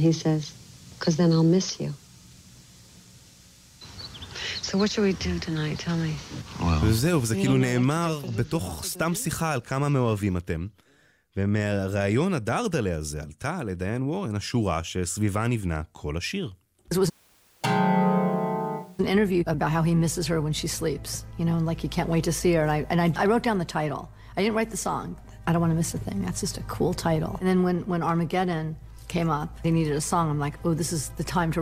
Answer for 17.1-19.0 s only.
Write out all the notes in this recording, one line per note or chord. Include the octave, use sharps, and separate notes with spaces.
D#3 F3 F#3 G#3 A3